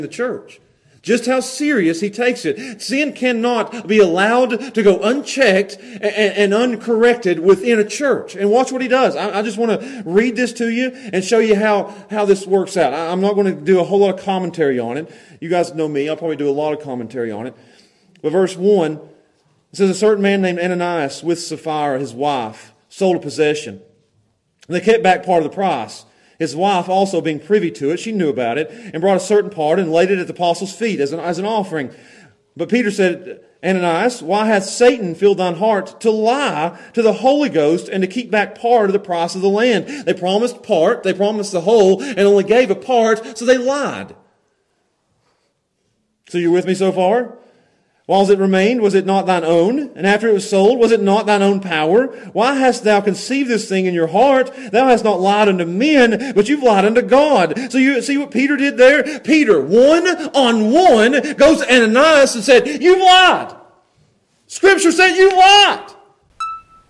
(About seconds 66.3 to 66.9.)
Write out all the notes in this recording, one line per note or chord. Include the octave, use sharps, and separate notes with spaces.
E6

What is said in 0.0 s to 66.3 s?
the church. Just how serious he takes it. Sin cannot be allowed to go unchecked and, uncorrected within a church. And watch what he does. I, just want to read this to you and show you how, how this works out. I'm not going to do a whole lot of commentary on it. You guys know me. I'll probably do a lot of commentary on it. But verse 1, it says, A certain man named Ananias with Sapphira, his wife, sold a possession. And they kept back part of the price. His wife also being privy to it, she knew about it, and brought a certain part and laid it at the apostles' feet as an, as an offering. But Peter said, Ananias, why hath Satan filled thine heart to lie to the Holy Ghost and to keep back part of the price of the land? They promised part, they promised the whole, and only gave a part, so they lied. So you're with me so far? Whilst it remained, was it not thine own? And after it was sold, was it not thine own power? Why hast thou conceived this thing in your heart? Thou hast not lied unto men, but you've lied unto God. So you see what Peter did there? Peter, one on one, goes to Ananias and said, You've lied. Scripture said you lied.